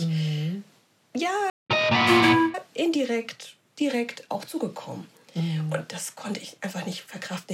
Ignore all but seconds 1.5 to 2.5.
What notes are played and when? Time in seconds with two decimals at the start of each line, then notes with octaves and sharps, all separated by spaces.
1.71 A#2 D#5
1.91 A#2 B3
2.08 F4
2.22 E4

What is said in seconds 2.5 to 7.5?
indirekt, direkt auch zugekommen. Mhm. Und das konnte ich einfach nicht verkraften.